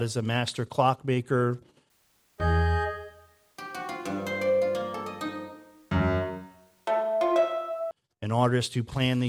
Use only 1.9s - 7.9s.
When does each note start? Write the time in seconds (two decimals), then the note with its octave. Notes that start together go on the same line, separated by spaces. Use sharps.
2.40 E2 G#4 D#5 G6
3.58 G4
3.74 F#4
3.89 F4
4.05 G2
4.27 C5
4.41 D5
4.61 F4
4.75 A#3
4.94 A4
5.06 D#5
5.21 D#4
5.91 F#2
6.87 A3
7.21 F4
7.36 E5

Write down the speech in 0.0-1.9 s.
is a master clockmaker,